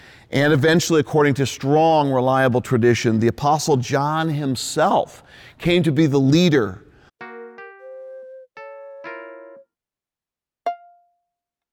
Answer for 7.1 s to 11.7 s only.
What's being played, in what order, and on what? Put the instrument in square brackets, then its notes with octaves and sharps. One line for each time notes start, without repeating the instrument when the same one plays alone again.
[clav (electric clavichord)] A#3 F#4 [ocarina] A#4
[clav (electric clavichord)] G4
[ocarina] C5
[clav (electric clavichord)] A4 [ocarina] C#5
[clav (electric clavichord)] E4 F4 A#4
[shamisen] F5